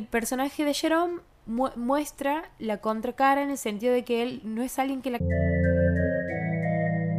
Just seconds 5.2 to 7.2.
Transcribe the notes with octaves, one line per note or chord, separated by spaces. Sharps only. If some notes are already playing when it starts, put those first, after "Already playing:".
Already playing: F2 D3 F3
D5 E5
C5 D5
C#5 D#5
A2 E3 G3 E5 F#5
D#5 F5